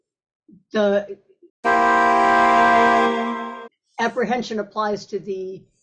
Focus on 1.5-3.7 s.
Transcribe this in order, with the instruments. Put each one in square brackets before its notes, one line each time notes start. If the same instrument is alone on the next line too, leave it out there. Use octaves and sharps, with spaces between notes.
[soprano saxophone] A#3 [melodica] E4 G4 C5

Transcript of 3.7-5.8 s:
apprehension applies to the